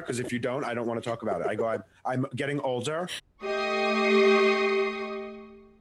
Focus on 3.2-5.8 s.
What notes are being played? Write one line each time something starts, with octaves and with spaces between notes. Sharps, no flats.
A3 G4 D#5 C#6 D#6 C7